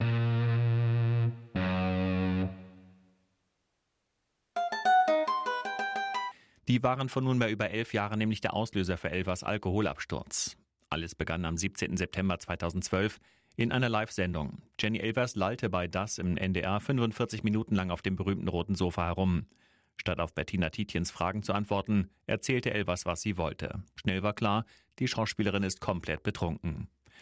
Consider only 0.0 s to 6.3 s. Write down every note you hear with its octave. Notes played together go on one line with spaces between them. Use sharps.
A#2
F#2
F5
A5
F#5
D#4
C6
B4
G5
G5
G5
B5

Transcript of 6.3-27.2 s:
Die waren vor nunmehr über elf Jahren nämlich der Auslöser für Elvers Alkoholabsturz. Alles begann am 17. September 2012 in einer Live-Sendung. Jenny Elvers lallte bei Das im NDR 45 Minuten lang auf dem berühmten roten Sofa herum. Statt auf Bettina Tietjens Fragen zu antworten, erzählte Elvers, was sie wollte. Schnell war klar, die Schauspielerin ist komplett betrunken.